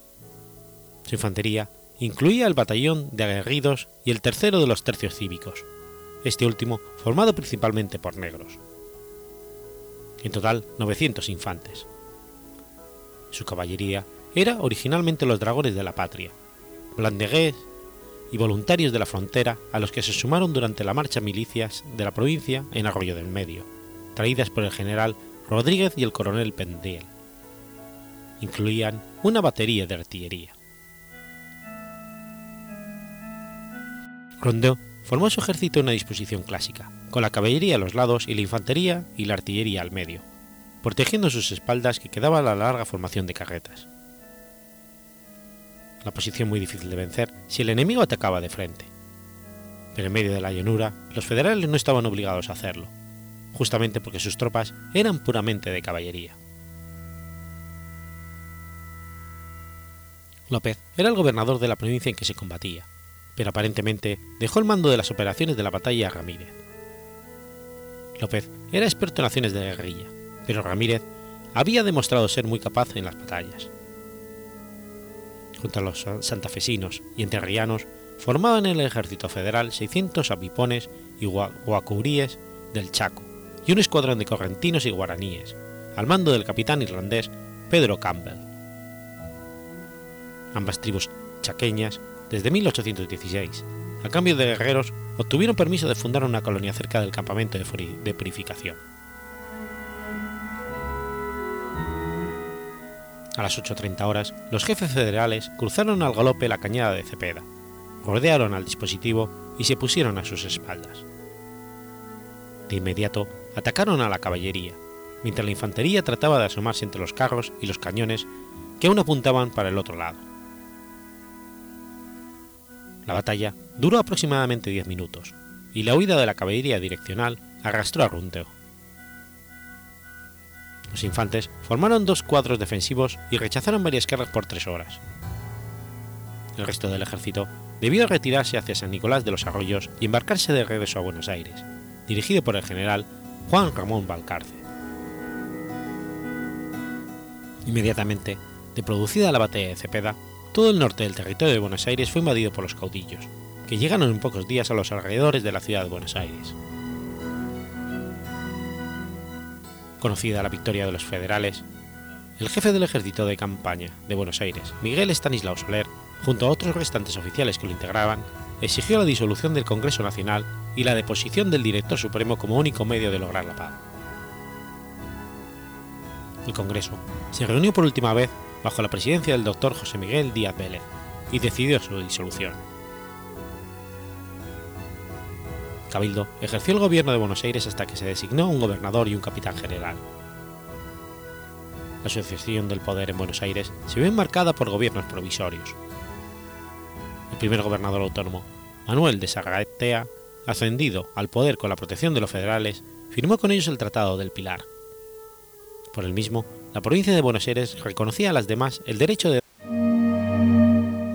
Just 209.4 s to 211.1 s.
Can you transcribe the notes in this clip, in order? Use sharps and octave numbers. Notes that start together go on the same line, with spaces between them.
G2 A#3 D#5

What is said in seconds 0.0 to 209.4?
Su infantería incluía el batallón de aguerridos y el tercero de los tercios cívicos, este último formado principalmente por negros. En total, 900 infantes. Su caballería era originalmente los dragones de la patria, blandegués y voluntarios de la frontera a los que se sumaron durante la marcha milicias de la provincia en Arroyo del Medio, traídas por el general Rodríguez y el coronel Pendiel. Incluían una batería de artillería. Rondeau formó su ejército en una disposición clásica, con la caballería a los lados y la infantería y la artillería al medio, protegiendo sus espaldas que quedaba la larga formación de carretas. La posición muy difícil de vencer si el enemigo atacaba de frente. Pero en medio de la llanura, los federales no estaban obligados a hacerlo, justamente porque sus tropas eran puramente de caballería. López era el gobernador de la provincia en que se combatía, pero aparentemente dejó el mando de las operaciones de la batalla a Ramírez. López era experto en acciones de guerrilla, pero Ramírez había demostrado ser muy capaz en las batallas. Junto a los santafesinos y entrerrianos formaban en el ejército federal 600 apipones y guacuríes del Chaco y un escuadrón de correntinos y guaraníes, al mando del capitán irlandés Pedro Campbell. Ambas tribus chaqueñas desde 1816, a cambio de guerreros, obtuvieron permiso de fundar una colonia cerca del campamento de purificación. A las 8.30 horas, los jefes federales cruzaron al galope la cañada de Cepeda, rodearon al dispositivo y se pusieron a sus espaldas. De inmediato, atacaron a la caballería, mientras la infantería trataba de asomarse entre los carros y los cañones que aún apuntaban para el otro lado. La batalla duró aproximadamente 10 minutos, y la huida de la caballería direccional arrastró a Runteo. Los infantes formaron dos cuadros defensivos y rechazaron varias guerras por tres horas. El resto del ejército debió retirarse hacia San Nicolás de los Arroyos y embarcarse de regreso a Buenos Aires, dirigido por el general Juan Ramón Valcarce. Inmediatamente, de producida la batalla de Cepeda, todo el norte del territorio de Buenos Aires fue invadido por los caudillos, que llegaron en pocos días a los alrededores de la ciudad de Buenos Aires. Conocida la victoria de los federales, el jefe del ejército de campaña de Buenos Aires, Miguel Estanislao Soler, junto a otros restantes oficiales que lo integraban, exigió la disolución del Congreso Nacional y la deposición del Director Supremo como único medio de lograr la paz. El Congreso se reunió por última vez bajo la presidencia del doctor José Miguel Díaz Vélez, y decidió su disolución. Cabildo ejerció el gobierno de Buenos Aires hasta que se designó un gobernador y un capitán general. La sucesión del poder en Buenos Aires se vio enmarcada por gobiernos provisorios. El primer gobernador autónomo, Manuel de Sarratea, ascendido al poder con la protección de los federales, firmó con ellos el Tratado del Pilar. Por el mismo, la provincia de Buenos Aires reconocía a las demás el derecho de